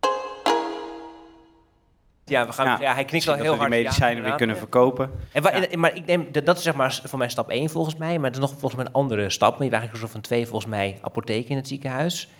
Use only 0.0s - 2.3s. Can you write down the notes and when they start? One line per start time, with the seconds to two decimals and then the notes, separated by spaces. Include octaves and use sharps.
0.03 G#4 C5
0.46 E4 G#4 A#4